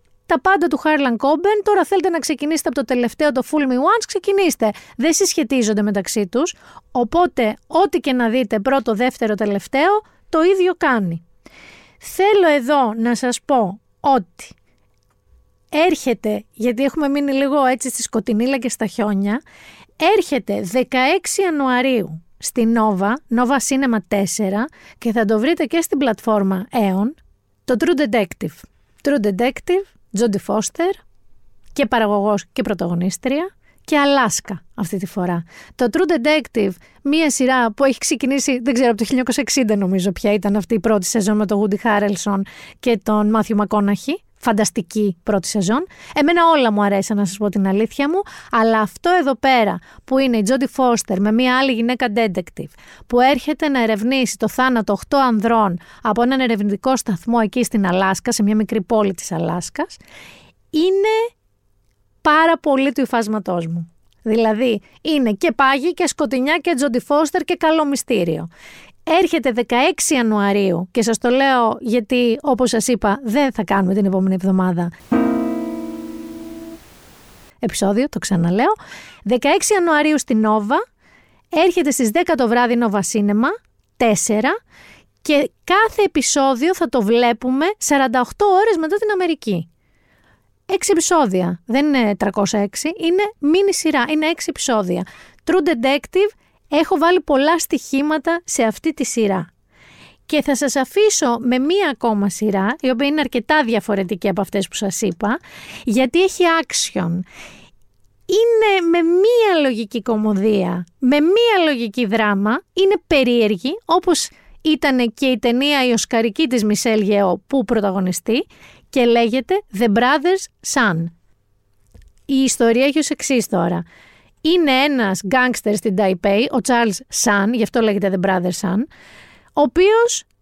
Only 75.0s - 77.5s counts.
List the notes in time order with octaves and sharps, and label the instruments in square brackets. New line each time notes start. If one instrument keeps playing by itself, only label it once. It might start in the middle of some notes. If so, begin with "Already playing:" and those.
[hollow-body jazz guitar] A#3 C4 D#4 E4 A#4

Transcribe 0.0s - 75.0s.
τα πάντα του Harlan Coben. Τώρα θέλετε να ξεκινήσετε από το τελευταίο, το Full Me Once, ξεκινήστε. Δεν συσχετίζονται μεταξύ τους, οπότε ό,τι και να δείτε πρώτο, δεύτερο, τελευταίο, το ίδιο κάνει. Θέλω εδώ να σας πω ότι έρχεται, γιατί έχουμε μείνει λίγο έτσι στη σκοτεινήλα και στα χιόνια, έρχεται 16 Ιανουαρίου στη Nova, Nova Cinema 4 και θα το βρείτε και στην πλατφόρμα Aeon, το True Detective. True Detective Τζόντι Φώστερ και παραγωγός και πρωταγωνίστρια και Αλάσκα αυτή τη φορά. Το True Detective, μία σειρά που έχει ξεκινήσει, δεν ξέρω, από το 1960 νομίζω ποια ήταν αυτή η πρώτη σεζόν με τον Woody Harrelson και τον Μάθιου Μακόναχη. Φανταστική πρώτη σεζόν. Εμένα όλα μου αρέσαν να σας πω την αλήθεια μου, αλλά αυτό εδώ πέρα που είναι η Τζόντι Φώστερ με μία άλλη γυναίκα detective που έρχεται να ερευνήσει το θάνατο 8 ανδρών από έναν ερευνητικό σταθμό εκεί στην Αλάσκα, σε μια μικρή πόλη της Αλάσκας, είναι πάρα πολύ του υφάσματός μου. Δηλαδή είναι και πάγι και σκοτεινιά και Τζόντι Φώστερ και καλό μυστήριο. Έρχεται 16 Ιανουαρίου και σας το λέω γιατί όπως σας είπα δεν θα κάνουμε την επόμενη εβδομάδα